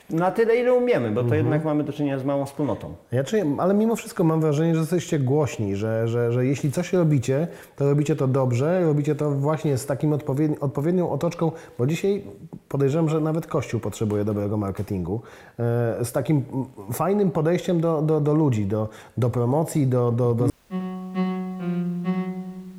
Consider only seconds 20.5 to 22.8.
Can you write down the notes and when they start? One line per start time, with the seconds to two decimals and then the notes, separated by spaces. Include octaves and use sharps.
20.71 F#3
21.15 F#3
21.59 F3
22.04 F#3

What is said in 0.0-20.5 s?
Na tyle, ile umiemy, bo to mhm. jednak mamy do czynienia z małą wspólnotą. Ja czuję, ale mimo wszystko mam wrażenie, że jesteście głośni, że, że, że jeśli coś robicie, to robicie to dobrze, robicie to właśnie z takim odpowiedni, odpowiednią otoczką, bo dzisiaj podejrzewam, że nawet Kościół potrzebuje dobrego marketingu, e, z takim fajnym podejściem do, do, do ludzi, do, do promocji, do, do, do mhm.